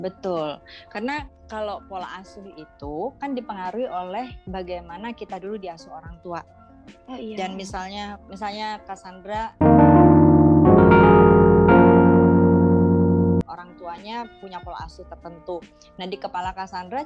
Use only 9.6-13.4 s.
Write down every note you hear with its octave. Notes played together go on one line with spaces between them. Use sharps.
F2 D#3 A#3 D#4
D4
F4
G#1 F#2 F3 G#3 F#4
A#4
A#4
G#4
F#2 F3 A#3 A#4